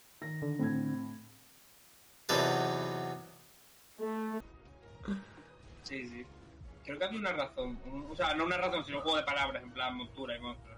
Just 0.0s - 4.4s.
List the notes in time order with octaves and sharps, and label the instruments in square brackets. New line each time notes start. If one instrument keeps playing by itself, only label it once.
[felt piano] D#3 A#6
[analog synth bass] D3
[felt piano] A2 G#6 [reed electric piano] C4
[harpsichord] E2 C3 F#3 D#4 A4 B4
[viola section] A3